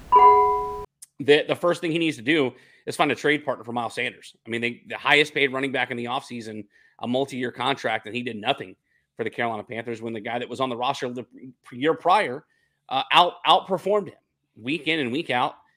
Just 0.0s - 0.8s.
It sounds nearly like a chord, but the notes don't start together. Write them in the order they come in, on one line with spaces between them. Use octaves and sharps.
B5 G#4 F#5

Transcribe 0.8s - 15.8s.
the the first thing he needs to do is find a trade partner for Miles Sanders. I mean, they, the highest paid running back in the offseason, a multi-year contract, and he did nothing for the Carolina Panthers when the guy that was on the roster the year prior uh, out outperformed him week in and week out.